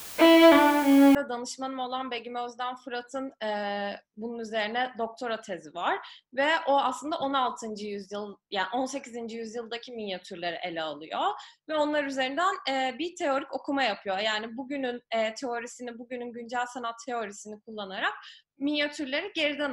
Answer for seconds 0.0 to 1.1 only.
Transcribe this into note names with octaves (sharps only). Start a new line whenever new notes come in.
E4
D4
C#4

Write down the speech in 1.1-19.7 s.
de danışmanım olan Begüm Özden Fırat'ın e, bunun üzerine doktora tezi var. Ve o aslında 16. yüzyıl, yani 18. yüzyıldaki minyatürleri ele alıyor. Ve onlar üzerinden e, bir teorik okuma yapıyor. Yani bugünün e, teorisini, bugünün güncel sanat teorisini kullanarak minyatürleri geriden